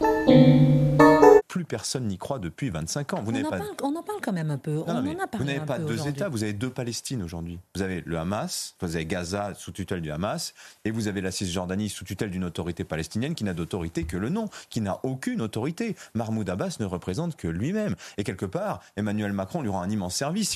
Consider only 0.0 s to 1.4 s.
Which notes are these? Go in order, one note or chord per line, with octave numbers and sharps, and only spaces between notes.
D#4 A4 A5
D3 D#3 B3 C4 D4
D4 A#4 D#5 A5 C#6
G#4 A4 B4 F#5 A5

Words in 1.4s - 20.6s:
Plus personne n'y croit depuis 25 ans. Vous on, en pas... parle, on en parle quand même un peu. on en a vous n'avez pas deux États, vous avez deux Palestines aujourd'hui. Vous avez le Hamas, vous avez Gaza sous tutelle du Hamas, et vous avez la Cisjordanie sous tutelle d'une autorité palestinienne qui n'a d'autorité que le nom, qui n'a aucune autorité. Mahmoud Abbas ne représente que lui-même. Et quelque part, Emmanuel Macron lui rend un immense service.